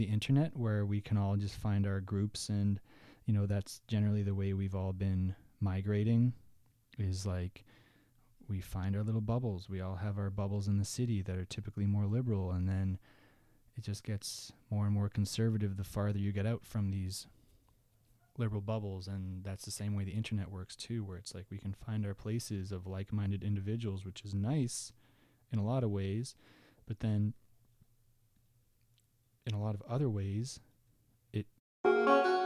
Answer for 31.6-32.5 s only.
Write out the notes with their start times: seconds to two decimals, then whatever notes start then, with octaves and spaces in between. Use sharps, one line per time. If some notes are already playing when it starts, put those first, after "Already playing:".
31.85 A#3 F#4 G#4
32.07 C#4 F#5 C#6
32.25 F#4